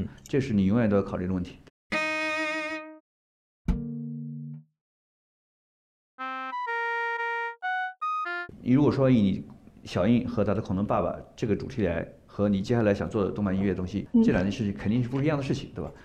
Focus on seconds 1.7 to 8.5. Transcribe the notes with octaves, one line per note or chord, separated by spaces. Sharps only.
D#4
D3 A#3
C4
B5
A#4
A#4
F#5
D#6
F4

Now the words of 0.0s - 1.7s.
嗯这是你永远都要考虑的问题。